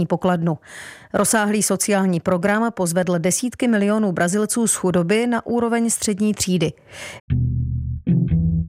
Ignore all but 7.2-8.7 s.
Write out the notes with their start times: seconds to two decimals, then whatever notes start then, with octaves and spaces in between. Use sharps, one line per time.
7.30 D#1 B2
8.07 C3 D#3 F3 B3
8.28 F#1 D#2 E3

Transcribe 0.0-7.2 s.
pokladnu. Rozsáhlý sociální program pozvedl desítky milionů Brazilců z chudoby na úroveň střední třídy.